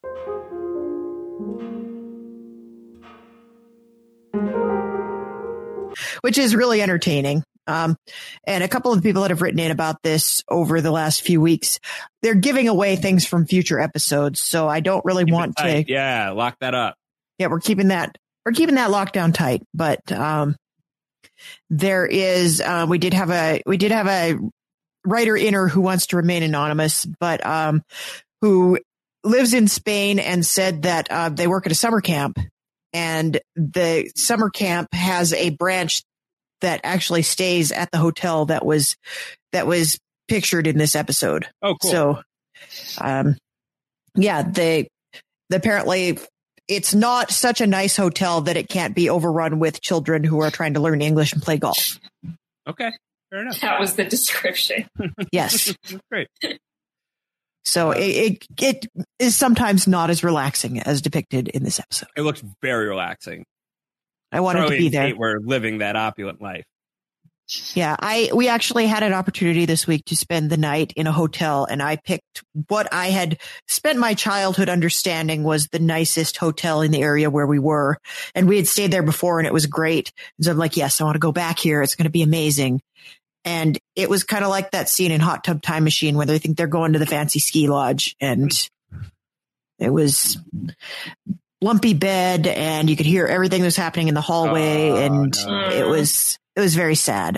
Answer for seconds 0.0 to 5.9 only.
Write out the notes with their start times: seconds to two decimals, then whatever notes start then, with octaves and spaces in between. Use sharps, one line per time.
0.04 C5
0.27 G#4
0.51 F4
0.75 D4
1.39 G#3
1.47 A#3
4.34 G#3
4.47 C5
4.54 A#4
4.62 G#4
4.69 G4
4.94 G4
5.05 G#4
5.42 A#4
5.77 G4